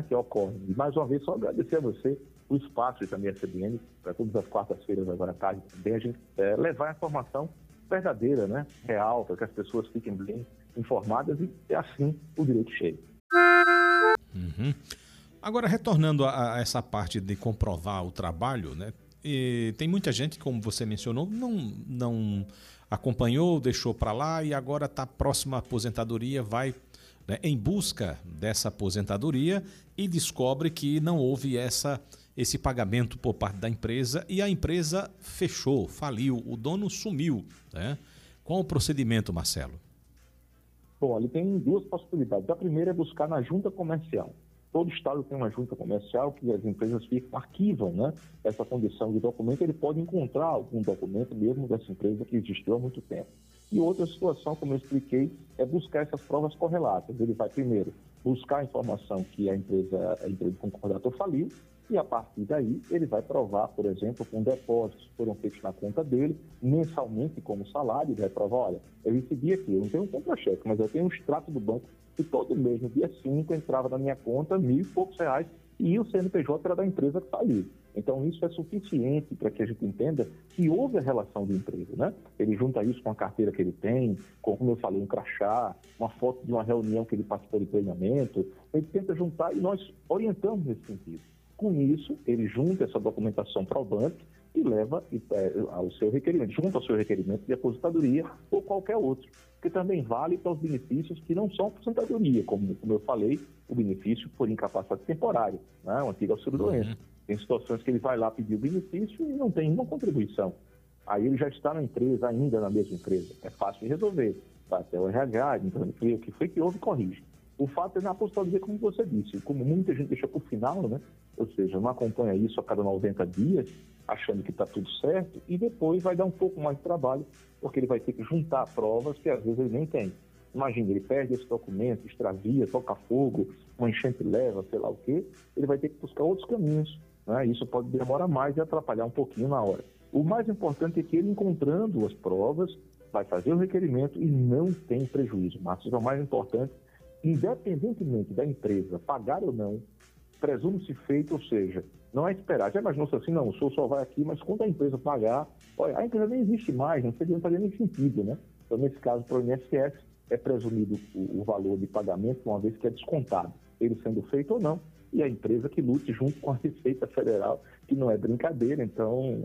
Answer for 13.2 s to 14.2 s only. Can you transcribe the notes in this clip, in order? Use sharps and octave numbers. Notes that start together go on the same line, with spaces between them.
F4 E6 G6
F4
A4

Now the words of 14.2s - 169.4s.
Uhum. Agora, retornando a, a, essa parte de comprovar o trabalho, né, e tem muita gente, como você mencionou, não, não acompanhou, deixou para lá e agora está próxima à aposentadoria, vai né, em busca dessa aposentadoria e descobre que não houve essa, esse pagamento por parte da empresa e a empresa fechou, faliu, o dono sumiu. Né? Qual o procedimento, Marcelo? Bom, ele tem duas possibilidades. A primeira é buscar na junta comercial. Todo estado tem uma junta comercial que as empresas ficam, arquivam né, essa condição de documento. Ele pode encontrar algum documento mesmo dessa empresa que existiu há muito tempo. E outra situação, como eu expliquei, é buscar essas provas correlatas. Ele vai primeiro buscar a informação que a empresa, a empresa concordator faliu, e a partir daí ele vai provar, por exemplo, com depósitos que foram feitos na conta dele, mensalmente como salário, ele vai provar, olha, eu recebi aqui, eu não tenho um contra-cheque, mas eu tenho um extrato do banco que todo mês, no dia 5, entrava na minha conta mil e poucos reais e o CNPJ era da empresa que saiu. Então, isso é suficiente para que a gente entenda que houve a relação do emprego, né? Ele junta isso com a carteira que ele tem, com, como eu falei, um crachá, uma foto de uma reunião que ele participou de treinamento. Ele tenta juntar e nós orientamos nesse sentido. Com isso, ele junta essa documentação banco e leva é, ao seu requerimento, junto ao seu requerimento de aposentadoria ou qualquer outro, que também vale para os benefícios que não são aposentadoria, como, como eu falei, o benefício por incapacidade temporária, né, o antigo auxílio-doença. Uhum. Tem situações que ele vai lá pedir o benefício e não tem nenhuma contribuição. Aí ele já está na empresa, ainda na mesma empresa. É fácil de resolver. Vai até o RH, então o que foi que houve, corrige. O fato é na aposentadoria, como você disse, como muita gente deixa para o final, né? Ou seja, não acompanha isso a cada 90 dias, achando que está tudo certo, e depois vai dar um pouco mais de trabalho, porque ele vai ter que juntar provas que às vezes ele nem tem. Imagina, ele perde esse documento, extravia, toca fogo, uma enchente leva, sei lá o quê, ele vai ter que buscar outros caminhos. Né? Isso pode demorar mais e atrapalhar um pouquinho na hora. O mais importante é que ele, encontrando as provas, vai fazer o requerimento e não tem prejuízo. Isso é o mais importante, independentemente da empresa pagar ou não, presume-se feito, ou seja, não é esperar. Já imaginou assim, não, o senhor só vai aqui, mas quando a empresa pagar, olha, a empresa nem existe mais, não seria fazer nem sentido, né? Então, nesse caso, para o INSS, é presumido o, o, valor de pagamento, uma vez que é descontado, ele sendo feito ou não, e a empresa que lute junto com a Receita Federal, que não é brincadeira, então